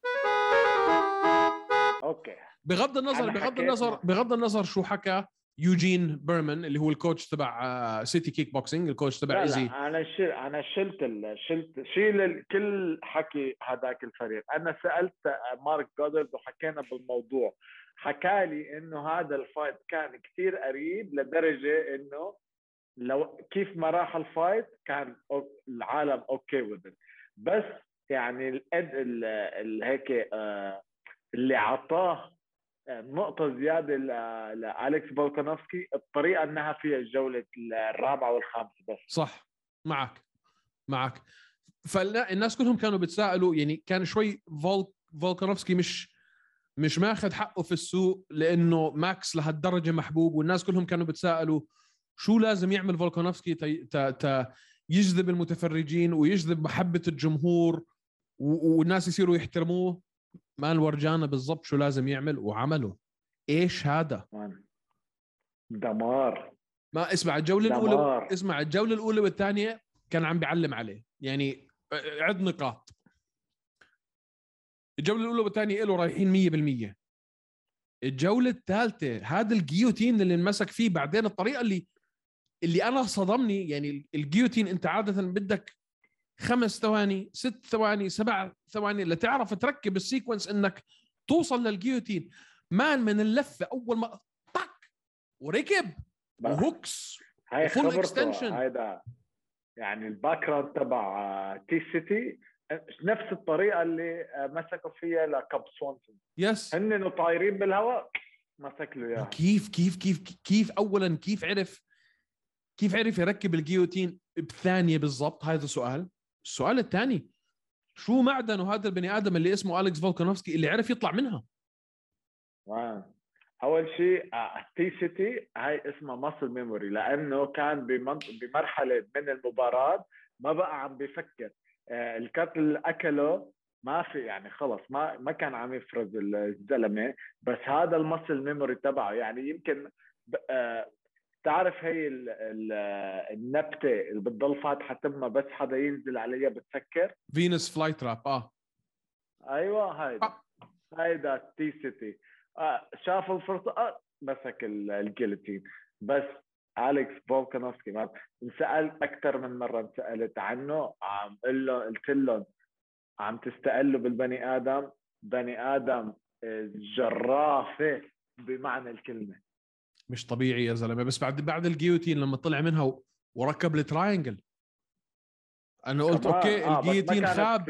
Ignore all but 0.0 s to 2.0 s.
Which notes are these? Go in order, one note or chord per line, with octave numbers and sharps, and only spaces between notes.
B4
C#5
G#4 B4
A#4 C#5
G#4 B4
G4 A#4
E4 G#4
G4
E4 G#4
G#4 B4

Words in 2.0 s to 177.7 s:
okay. بغض النظر بغض النظر بغض النظر شو حكى يوجين بيرمان اللي هو ال coach تبع آه، City Kickboxing ال coach تبع ايزي لا أنا شل أنا شلت ال... شلت شيل ال... كل حكي هذاك الفريق. أنا سألت مارك جودرد وحكينا بالموضوع. حكى لي إنه هذا ال fight كان كثير قريب لدرجة إنه لو كيف ما راح ال fight كان العالم okay with بس يعني ال edge ال... ال... هيك آه، اللي عطاه آه، نقطة زيادة لأليكس فولكانوفسكي الطريقة أنها فيها الجولة الرابعة والخامسة بس. صح. معك. معك. فالناس كلهم كانوا بتساءلوا يعني كان شوي فول فولكانوفسكي مش مش ماخذ حقه في السوق لأنه ماكس لهالدرجة محبوب والناس كلهم كانوا بتساءلوا شو لازم يعمل فولكانوفسكي تي ت ت يجذب المتفرجين ويجذب محبة الجمهور والناس يصيروا يحترموه. man ورجانا بالضبط شو لازم يعمل؟ وعمله. إيش هذا. دمار. ما اسمع الجولة دمار. الاولى اسمع الجولة الأولى والثانية كان عم بيعلم عليه. يعني عد نقاط. الجولة الأولى والثانية له رايحين 100% الجولة الثالثة هذا ال guillotine اللي انمسك فيه بعدين الطريقة اللي اللي أنا صدمني يعني ال guillotine أنت عادة بدك خمس ثواني ست ثواني سبع ثواني لتعرف تركب ال sequence إنك توصل لل guillotine. man من اللفة أول ما طق وركب و hooks هاي خبرته extension. هيدا يعني ال background تبع آه، T-City نفس الطريقة اللي آه، مسكوا فيها لكاب سوانسون بس هن طايرين بالهواء مسك له إياها. كيف كيف كيف كيف اولا كيف عرف كيف عرف يركب ال guillotine بثانية بالضبط؟ هذا سؤال. السؤال الثاني شو معدنه هذا البني آدم اللي اسمه اليكس فولكانوفسكي اللي عرف يطلع منها آه. أول شيء T-City هاي اسمها muscle memory لأنه كان. بمرحلة من المباراة ما بقى عم بيفكر آه الكتل اللي أكله ما في يعني خلص ما ما كان عم يفرز الزلمة بس هذا ال muscle memory تبعه يعني يمكن. آه تعرف هي ال... ال... النبتة اللي بتضل فاتحة تمها بس حدا ينزل عليها بتسكر؟ Venus flytrap آه. أيوه هيدا. آه. هيدا T-City آه شاف الفرصة؟ آه مسك ال- ال guillotine بس أليكس فولكانوفسكي ما انسالت أكثر من مرة انسألت عنه عم قل له قلت لهم عم تستقلوا بالبني آدم. بني آدم آه، جرافة بمعنى الكلمة. مش طبيعي يا زلمة. بس بعد بعد ال guillotine لما طلع منها وركب ال triangle أنا قلت okay آه، ال guillotine خاب.